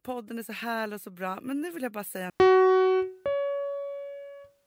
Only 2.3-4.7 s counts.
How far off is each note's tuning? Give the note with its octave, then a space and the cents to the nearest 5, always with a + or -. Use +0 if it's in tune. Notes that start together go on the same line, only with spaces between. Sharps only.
F#4 +20
C#5 +25